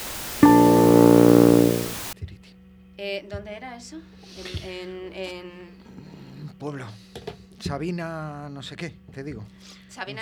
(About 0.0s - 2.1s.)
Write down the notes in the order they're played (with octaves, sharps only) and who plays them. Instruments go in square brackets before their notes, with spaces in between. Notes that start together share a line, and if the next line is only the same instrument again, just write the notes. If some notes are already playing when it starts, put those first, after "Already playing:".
[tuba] A#1 [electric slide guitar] D4 A5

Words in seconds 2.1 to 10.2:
tiriti. Eh, ¿Dónde era eso? En, en, en- Pueblo. Sabina, no sé qué, te digo. Sabina